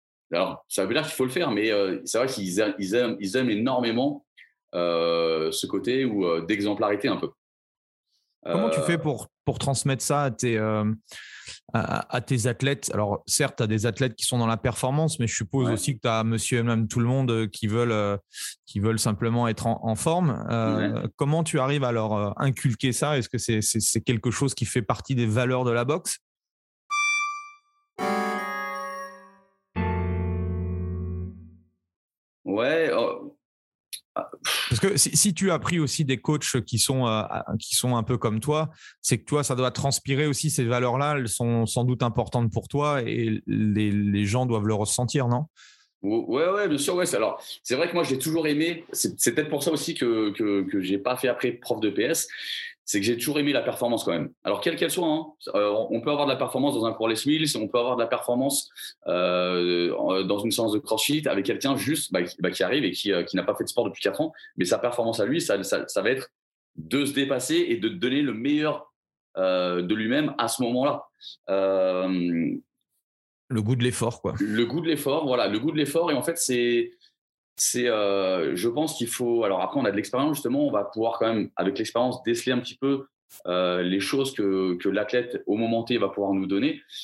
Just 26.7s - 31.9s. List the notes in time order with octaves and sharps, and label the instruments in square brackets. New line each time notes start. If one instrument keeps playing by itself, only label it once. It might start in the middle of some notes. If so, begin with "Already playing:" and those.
[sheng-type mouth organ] D6
[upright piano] G3 D5 [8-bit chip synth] G#3 C4 A4 [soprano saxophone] F#4 [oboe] G#4
[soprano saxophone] C#5 [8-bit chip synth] A#6
[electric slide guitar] F2 F#3 A3 A#3 A5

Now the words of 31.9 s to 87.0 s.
Ouais. Oh, ah, Parce que si, tu as pris aussi des coachs qui sont, euh, qui sont un peu comme toi, c'est que toi, ça doit transpirer aussi ces valeurs-là. Elles sont sans doute importantes pour toi et les, les gens doivent le ressentir, non? Ouais, ouais, bien sûr. Ouais. Alors, c'est vrai que moi, j'ai toujours aimé. C'est peut-être pour ça aussi que que, que j'ai pas fait après prof de PS c'est que j'ai toujours aimé la performance quand même. Alors quelle qu'elle soit, hein, euh, on peut avoir de la performance dans un cours Les Mills, on peut avoir de la performance euh, dans une séance de crossfit avec quelqu'un juste bah, bah, qui arrive et qui, euh, qui n'a pas fait de sport depuis 4 ans, mais sa performance à lui, ça, ça, ça va être de se dépasser et de donner le meilleur euh, de lui-même à ce moment-là. Le goût de l'effort, quoi. Le goût de l'effort, voilà, le goût de l'effort. Et en fait, c'est c'est, euh, je pense qu'il faut. Alors après, on a de l'expérience justement, on va pouvoir quand même, avec l'expérience, déceler un petit peu euh, les choses que, que l'athlète au moment T va pouvoir nous donner.